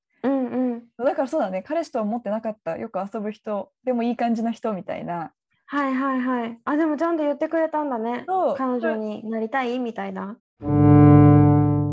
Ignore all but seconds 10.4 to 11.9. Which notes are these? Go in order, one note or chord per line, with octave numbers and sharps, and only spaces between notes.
G#1 D3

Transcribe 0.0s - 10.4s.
うんうん。だからそうだね彼氏とは思ってなかったよく遊ぶ人でもいい感じの人みたいなはいはいはい。あ、でもちゃんと言ってくれたんだね。そう彼女になりたいみたいな。